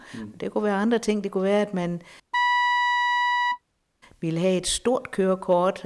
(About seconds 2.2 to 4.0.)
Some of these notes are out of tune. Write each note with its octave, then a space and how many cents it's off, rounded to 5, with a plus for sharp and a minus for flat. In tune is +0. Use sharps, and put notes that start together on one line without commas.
B5 -20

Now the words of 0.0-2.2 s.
Mm. Det kunne være andre ting. Det kunne være, at man